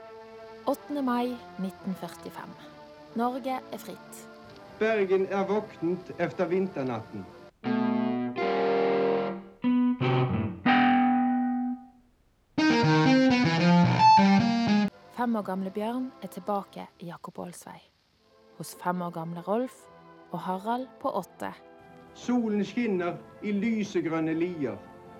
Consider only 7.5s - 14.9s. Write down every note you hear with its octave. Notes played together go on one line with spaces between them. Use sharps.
B2 A3
G3 C#4 F4 G4 A#4
B3
C3 C4 F#4 G4 G5
F#2 A2
B3 D#5 F#5 G5
D#4
A#3
D#3
C4
B3
E3
F3
B1
A5
G3
A#3
G#3